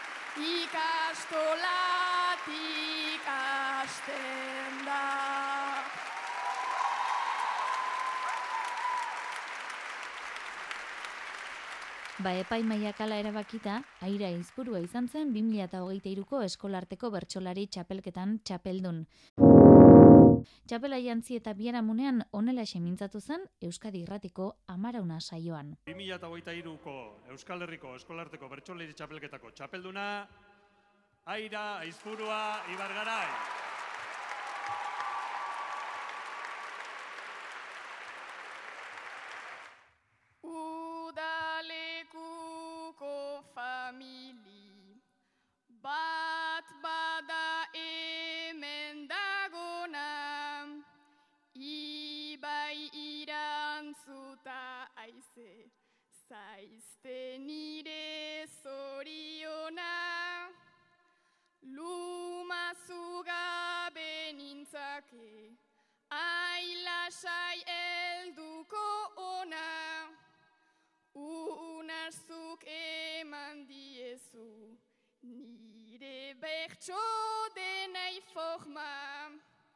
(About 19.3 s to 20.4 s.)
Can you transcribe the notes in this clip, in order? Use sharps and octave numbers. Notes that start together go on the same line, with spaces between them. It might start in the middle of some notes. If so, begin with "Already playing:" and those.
E2 G#2 B2 D#3 A#3 C#4